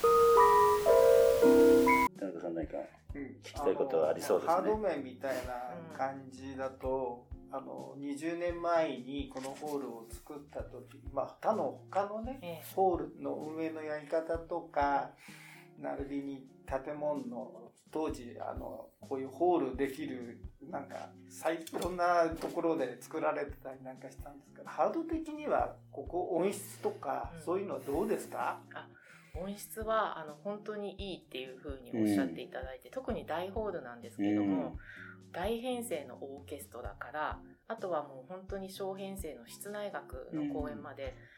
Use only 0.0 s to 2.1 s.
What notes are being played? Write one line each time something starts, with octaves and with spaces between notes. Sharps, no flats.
A#4 D#6
G#4 B5 D6 A#6
A#4 C5 D5 E5
C4 D4 E4 A#4
B5 C7 C#7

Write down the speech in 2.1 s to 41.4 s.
田中さん何か。うん。聞きたいことはありそうですね。ハード面みたいな感じだと、あの、20年前にこのホールを作った時、まあ、他の、他のね、ええ。ホールの運営のやり方とか、並びに建物の当時、あの、こういうホールできる、なんか、最いろんなところで作られてたりなんかしたんですけど、ハード的には、ここ音質とかう、ん。そういうのはどうですか、音質はあの本当にいいっていうふうにおっしゃっていただいて、特に大ホールなんですけども、大編成のオーケストラからあとはもう本当に小編成の室内楽の公演まで、